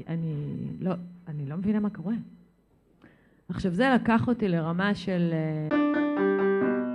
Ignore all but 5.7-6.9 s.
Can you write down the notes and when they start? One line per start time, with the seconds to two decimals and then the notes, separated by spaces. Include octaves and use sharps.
5.71 D4
5.94 D4
6.16 G3
6.38 G3
6.61 B2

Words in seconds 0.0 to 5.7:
אני, לא, אני לא מבינה מה קורה. עכשיו, זה לקח אותי לרמה של